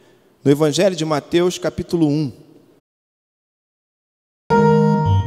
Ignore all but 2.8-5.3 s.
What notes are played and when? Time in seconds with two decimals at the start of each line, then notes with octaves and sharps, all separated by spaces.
4.50 D#3 G#3 A#4
5.06 G2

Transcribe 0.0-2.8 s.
no Evangelho de Mateus, capítulo 1.